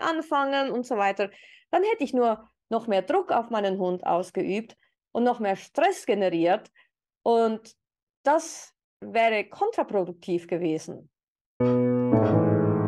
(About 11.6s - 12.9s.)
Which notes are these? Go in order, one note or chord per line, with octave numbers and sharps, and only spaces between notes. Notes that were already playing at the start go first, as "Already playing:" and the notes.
Already playing: B2 B3
A2 A3
G#2 G#3
E3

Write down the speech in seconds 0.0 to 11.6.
anfangen und so weiter. Dann hätte ich nur noch mehr Druck auf meinen Hund ausgeübt und noch mehr Stress generiert. Und das wäre kontraproduktiv gewesen.